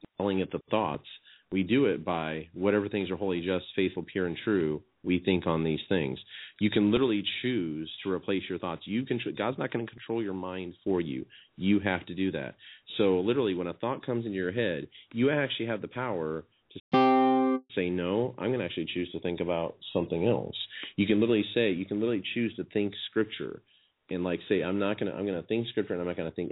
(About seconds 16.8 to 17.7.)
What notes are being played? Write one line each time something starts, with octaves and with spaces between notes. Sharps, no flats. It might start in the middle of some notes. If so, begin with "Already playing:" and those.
C4 G4